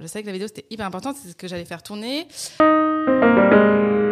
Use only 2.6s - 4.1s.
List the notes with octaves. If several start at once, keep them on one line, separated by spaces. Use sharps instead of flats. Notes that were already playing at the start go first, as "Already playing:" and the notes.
Already playing: D#4
C4
A#3
G3
G#3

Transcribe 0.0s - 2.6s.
Je savais que la vidéo, c'était hyper important, c'est ce que j'allais faire tourner.